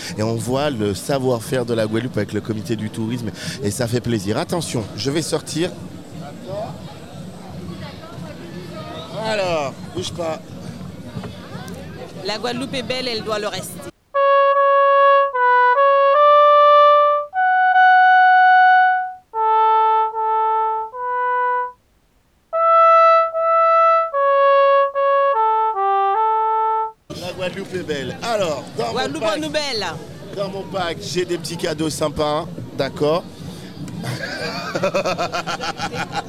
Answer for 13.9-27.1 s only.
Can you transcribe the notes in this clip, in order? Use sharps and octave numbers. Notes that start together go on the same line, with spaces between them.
C#5
C#5
B4
C#5
D5
F#5
F#5
A4
A4
B4
E5
E5
C#5
C#5
A4
G4
A4